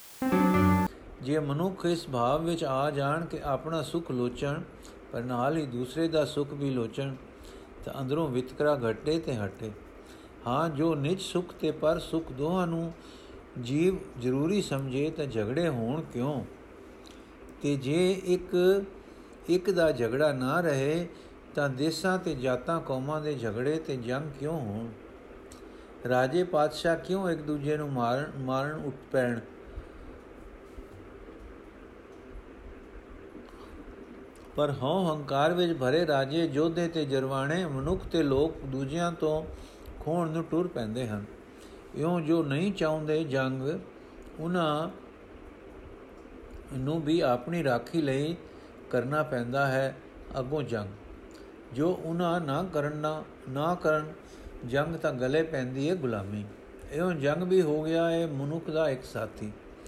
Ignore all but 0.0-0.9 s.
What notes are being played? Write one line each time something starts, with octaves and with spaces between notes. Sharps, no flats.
C4
F#3 D4
F#2 D4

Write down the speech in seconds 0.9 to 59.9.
ਜੇ ਮਨੁੱਖ ਇਸ ਭਾਵ ਵਿੱਚ ਆ ਜਾਣ ਕਿ ਆਪਣਾ ਸੁਖ ਲੋਚਣ, ਪਰ ਨਾਲ ਹੀ ਦੂਸਰੇ ਦਾ ਸੁਖ ਵੀ ਲੋਚਣ, ਤਾਂ ਅੰਦਰੋਂ ਵਿਤਕਰਾ ਘਟੇ ਤੇ ਹਟੇ। ਹਾਂ, ਜੋ ਨਿਜ ਸੁਖ ਤੇ ਪਰ ਸੁਖ ਦੋਹਾਂ ਨੂੰ ਜੀਵ ਜ਼ਰੂਰੀ ਸਮਝੇ ਤਾਂ ਝਗੜੇ ਹੋਣ ਕਿਉਂ? ਤੇ ਜੇ ਇੱਕ ਇੱਕ ਦਾ ਝਗੜਾ ਨਾ ਰਹੇ, ਤਾਂ ਦੇਸਾਂ ਤੇ ਜਾਤਾਂ ਕੌਮਾਂ ਦੇ ਝਗੜੇ ਤੇ ਜੰਗ ਕਿਉਂ ਹੋਣ? ਰਾਜੇ ਪਾਤਸ਼ਾਹ ਕਿਉਂ ਇੱਕ ਦੂਜੇ ਨੂੰ ਮਾਰਨ ਮਾਰਨ ਉੱਠ ਪੈਣ? ਪਰ ਹਉ ਹੰਕਾਰ ਵਿੱਚ ਭਰੇ ਰਾਜੇ, ਜੋਧੇ ਤੇ ਜਰਵਾਣੇ, ਮਨੁੱਖ ਤੇ ਲੋਕ ਦੂਜਿਆਂ ਤੋਂ ਖੋਣ ਨੂੰ ਟੁਰ ਪੈਂਦੇ ਹਨ। ਇਉਂ ਜੋ ਨਹੀਂ ਚਾਹੁੰਦੇ ਜੰਗ ਉਹਨਾਂ ਨੂੰ ਵੀ ਆਪਣੀ ਰਾਖੀ ਲਈ ਕਰਨਾ ਪੈਂਦਾ ਹੈ ਅੱਗੋਂ ਜੰਗ। ਜੋ ਉਹਨਾਂ ਨਾ ਕਰਨਾ ਨਾ ਕਰਨ ਜੰਗ ਤਾਂ ਗਲੇ ਪੈਂਦੀ ਹੈ ਗੁਲਾਮੀ। ਇਹੋ ਜੰਗ ਵੀ ਹੋ ਗਿਆ ਹੈ ਮਨੁੱਖ ਦਾ ਇੱਕ ਸਾਥੀ।